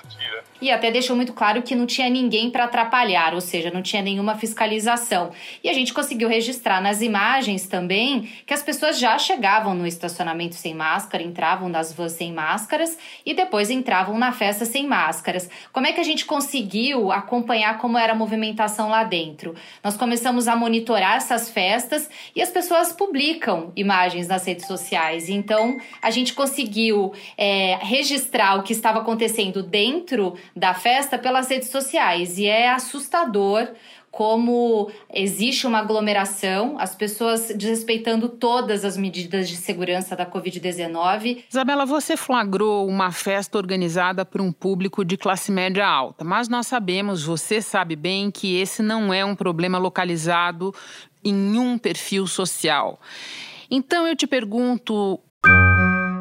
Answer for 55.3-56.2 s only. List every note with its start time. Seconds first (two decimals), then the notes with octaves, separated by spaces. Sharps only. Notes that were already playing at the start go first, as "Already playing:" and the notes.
55.44 F#2 D#6 G6 D7
55.76 F#3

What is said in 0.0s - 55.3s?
tira. E até deixou muito claro que não tinha ninguém para atrapalhar, ou seja, não tinha nenhuma fiscalização. E a gente conseguiu registrar nas imagens também que as pessoas já chegaram chegavam no estacionamento sem máscara, entravam nas vans sem máscaras e depois entravam na festa sem máscaras. Como é que a gente conseguiu acompanhar como era a movimentação lá dentro? Nós começamos a monitorar essas festas e as pessoas publicam imagens nas redes sociais. Então a gente conseguiu é, registrar o que estava acontecendo dentro da festa pelas redes sociais e é assustador como existe uma aglomeração, as pessoas desrespeitando todas as medidas de segurança da Covid-19. Isabela, você flagrou uma festa organizada por um público de classe média alta, mas nós sabemos, você sabe bem, que esse não é um problema localizado em um perfil social. Então eu te pergunto